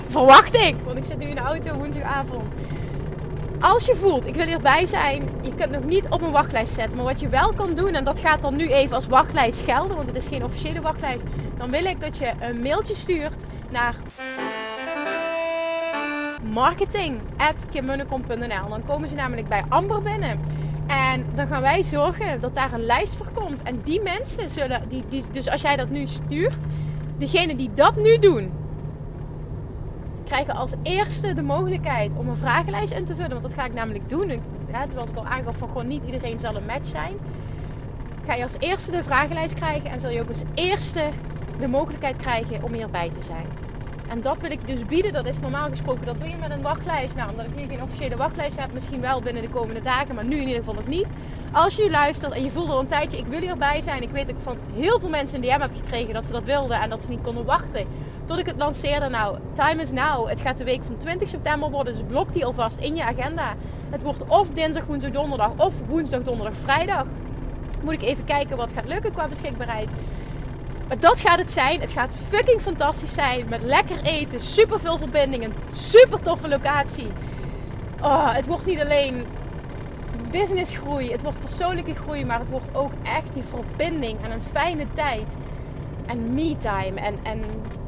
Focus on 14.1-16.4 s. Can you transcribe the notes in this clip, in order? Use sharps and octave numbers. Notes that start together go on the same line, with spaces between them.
C4
C3 E3 A3
C4
E4
D4
G3 C4 E4
E4
A3 D4